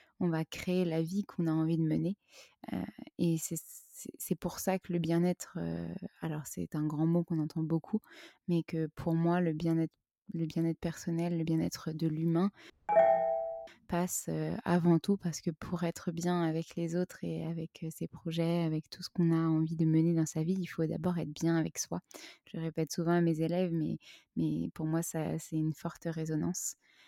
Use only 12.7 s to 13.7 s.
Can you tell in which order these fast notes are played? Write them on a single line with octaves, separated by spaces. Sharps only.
G#5 A#4 E5 G5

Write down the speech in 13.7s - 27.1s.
passe euh, avant tout parce que pour être bien avec les autres et avec euh, ses projets, avec tout ce qu'on a envie de mener dans sa vie, il faut d'abord être bien avec soi. Je répète souvent à mes élèves, mais, mais pour moi, ça, c'est une forte résonance.